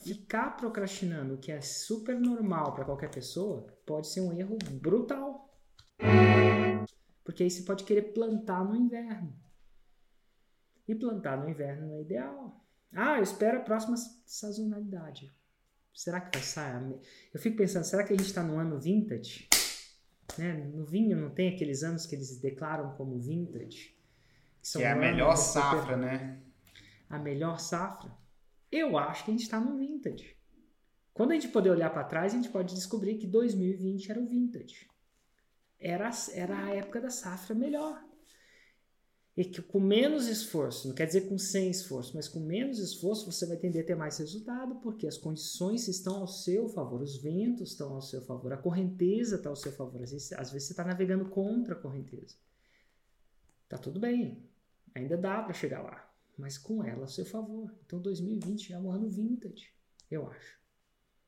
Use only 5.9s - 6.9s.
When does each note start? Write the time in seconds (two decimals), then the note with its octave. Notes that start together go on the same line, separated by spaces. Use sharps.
6.03 G#2 A3 F#4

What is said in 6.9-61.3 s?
Porque aí você pode querer plantar no inverno. E plantar no inverno não é ideal. Ah, eu espero a próxima sazonalidade. Será que vai sair? Eu fico pensando, será que a gente está no ano vintage? Né? No vinho não tem aqueles anos que eles declaram como vintage? Que, que é a melhor safra, né? A melhor safra? Eu acho que a gente está no vintage. Quando a gente poder olhar para trás, a gente pode descobrir que 2020 era o vintage. Era, era a época da safra melhor e que com menos esforço, não quer dizer com sem esforço, mas com menos esforço você vai tender a ter mais resultado, porque as condições estão ao seu favor, os ventos estão ao seu favor, a correnteza está ao seu favor. Às vezes, às vezes você está navegando contra a correnteza. Tá tudo bem, ainda dá para chegar lá, mas com ela ao seu favor. Então 2020 é um ano vintage, eu acho.